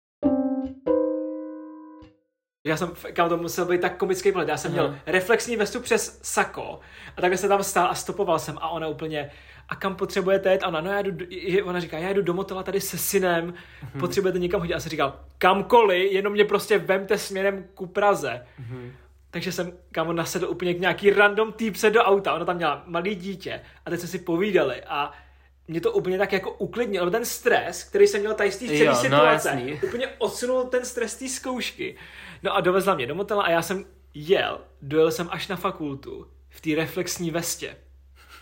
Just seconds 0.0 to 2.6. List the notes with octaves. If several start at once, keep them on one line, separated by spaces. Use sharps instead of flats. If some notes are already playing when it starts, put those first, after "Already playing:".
C4 C#4 D5
D#4 B4 C5